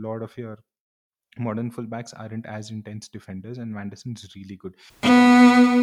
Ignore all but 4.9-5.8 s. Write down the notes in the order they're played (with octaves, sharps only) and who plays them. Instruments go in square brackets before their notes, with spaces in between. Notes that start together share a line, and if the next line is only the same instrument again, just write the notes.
[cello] B3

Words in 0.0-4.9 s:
A lot of your modern fullbacks aren't as intense defenders and Vanderson's really good.